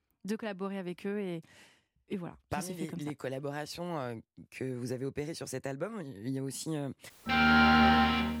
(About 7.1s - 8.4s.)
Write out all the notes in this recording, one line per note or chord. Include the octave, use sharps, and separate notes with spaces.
D#2 F#3 C4 G5 E6 F6